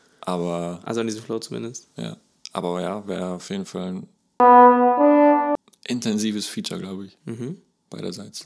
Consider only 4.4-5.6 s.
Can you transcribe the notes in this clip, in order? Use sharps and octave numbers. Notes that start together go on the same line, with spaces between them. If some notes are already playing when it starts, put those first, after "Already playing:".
Already playing: B3
D4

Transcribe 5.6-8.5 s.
intensives Feature, glaube ich. Beiderseits.